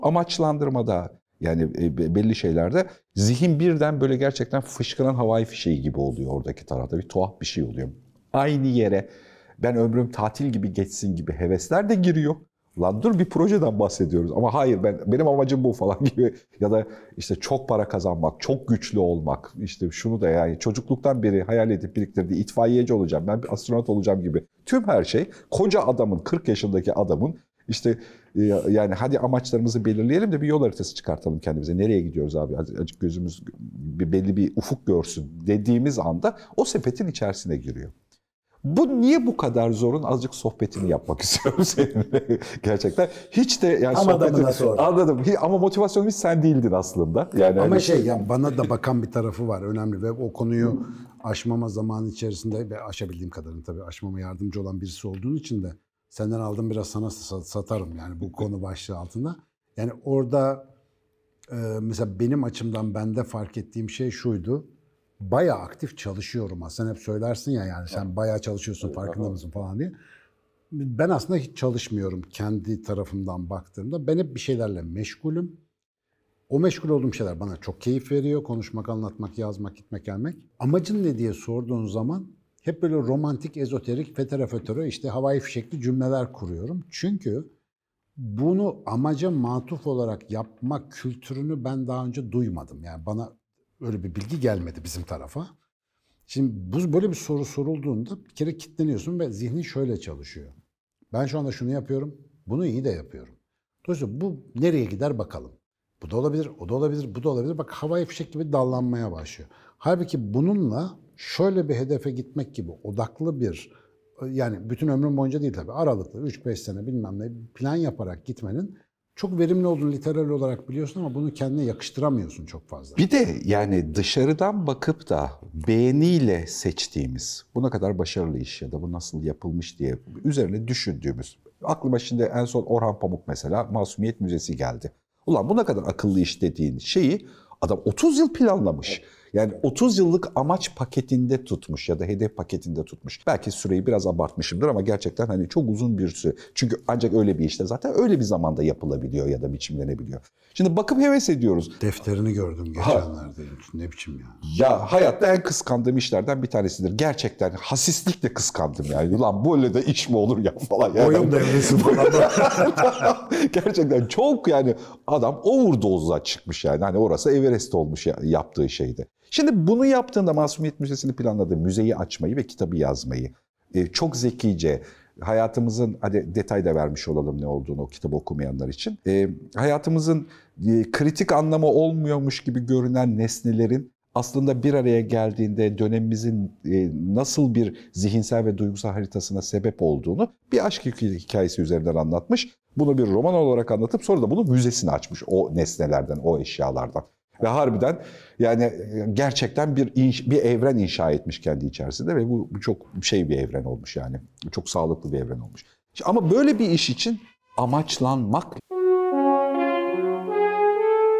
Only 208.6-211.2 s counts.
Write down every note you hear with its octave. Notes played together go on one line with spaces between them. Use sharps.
F#4
C#4
F4
F#3
G#4
A4